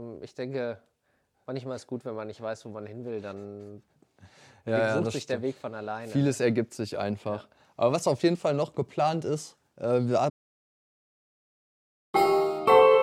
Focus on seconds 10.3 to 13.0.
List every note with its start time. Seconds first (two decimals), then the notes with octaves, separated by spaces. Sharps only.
12.14 D#3 G4 A#4 D#5 F5 G5
12.67 A4 C5 F#5 C#6